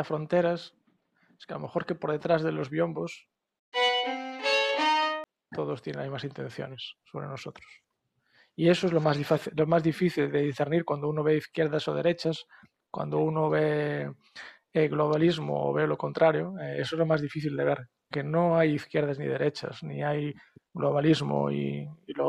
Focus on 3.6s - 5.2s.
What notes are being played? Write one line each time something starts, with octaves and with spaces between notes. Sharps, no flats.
B4 F#5
C4
A4 C#5
D#4 D#5